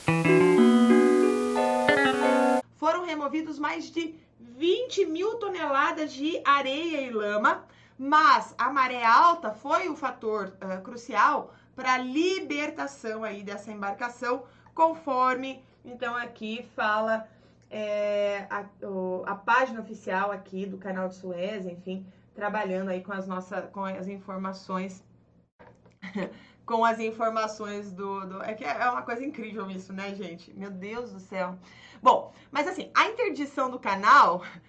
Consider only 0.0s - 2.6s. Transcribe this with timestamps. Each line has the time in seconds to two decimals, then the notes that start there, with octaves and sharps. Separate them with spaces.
0.08 E3
0.25 E3 D4 F#4
0.40 F3
0.58 A#3 B3
0.90 D4 F#4
1.23 G#4
1.56 C5 D#5 F#5 A5
1.88 D4 G#4
1.97 C#4
2.05 C4
2.13 B3 C#4
2.21 C5 D#5 F#5 A5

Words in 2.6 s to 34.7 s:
foram removidos mais de 20 mil toneladas de areia e lama, mas a maré alta foi o fator uh, crucial para a libertação aí dessa embarcação, conforme então aqui fala é, a, a, página oficial aqui do canal de Suez, enfim, trabalhando aí com as nossas com as informações com as informações do, do, É que é uma coisa incrível isso, né, gente? Meu Deus do céu. Bom, mas assim, a interdição do canal